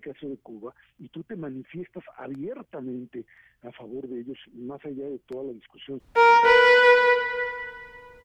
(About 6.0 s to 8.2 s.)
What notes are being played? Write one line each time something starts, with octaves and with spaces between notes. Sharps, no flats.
A#4
B4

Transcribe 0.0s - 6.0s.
caso de Cuba y tú te manifiestas abiertamente a favor de ellos más allá de toda la discusión